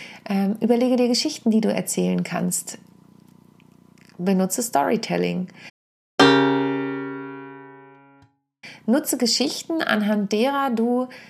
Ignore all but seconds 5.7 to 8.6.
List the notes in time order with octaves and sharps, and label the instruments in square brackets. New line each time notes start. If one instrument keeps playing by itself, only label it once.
[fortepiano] C#3 [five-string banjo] G4 A#4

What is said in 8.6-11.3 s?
Nutze Geschichten, anhand derer du